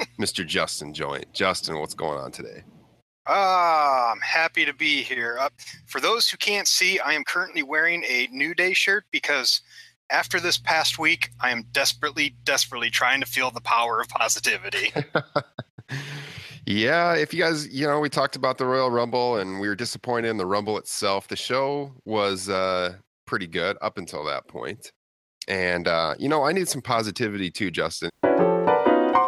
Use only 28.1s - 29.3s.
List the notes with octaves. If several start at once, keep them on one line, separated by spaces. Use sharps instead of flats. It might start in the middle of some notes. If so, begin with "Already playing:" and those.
C#4 D4 E4 F#4 B4
F3 G4 A4 C#5
A#4 B4 D5 F#5 A5 B5
B3 C#4 D#4 F4 F#4 B4
C5 F#5 A#5 C6 D6